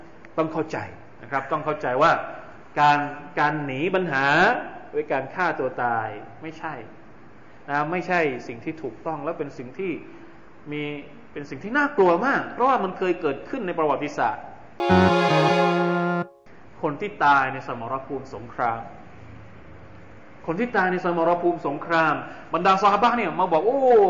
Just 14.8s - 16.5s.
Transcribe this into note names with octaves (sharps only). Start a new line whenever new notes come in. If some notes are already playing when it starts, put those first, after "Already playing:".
Already playing: F4 G#4 C#5 G#5
F#2 F#3
F3
D#3
F3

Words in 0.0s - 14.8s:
ต้องเข้าใจนะครับ ต้องเข้าใจว่าการการหนีปัญหาด้วยการฆ่าตัวตายไม่ใช่นะไม่ใช่สิ่งที่ถูกต้องและเป็นสิ่งที่มีเป็นสิ่งที่น่ากลัวมาก เพราะว่ามันเคยเกิดขึ้นในประวัติศาสตร์